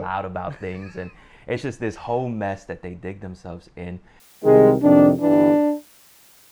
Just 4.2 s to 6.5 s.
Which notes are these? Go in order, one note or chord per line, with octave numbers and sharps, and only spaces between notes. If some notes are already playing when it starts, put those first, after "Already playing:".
C2 C3 D#3 G#3
F2 C3 D#3 D4
G1 G2 E3 D4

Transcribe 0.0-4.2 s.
loud about things and it's just this whole mess that they dig themselves in